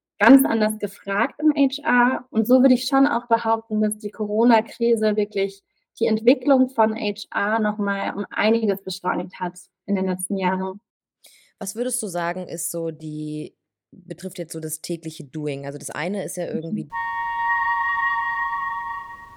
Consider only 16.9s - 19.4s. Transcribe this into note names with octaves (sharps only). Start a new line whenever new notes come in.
A#5 C#6